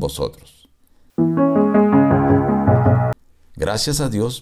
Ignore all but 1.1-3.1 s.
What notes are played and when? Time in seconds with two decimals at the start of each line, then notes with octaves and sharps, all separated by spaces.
1.18 E3
1.37 C#4
1.55 G#3
1.74 G#3
1.92 C#3
2.11 C#2
2.30 C#2
2.48 G#3
2.67 B1
2.86 B1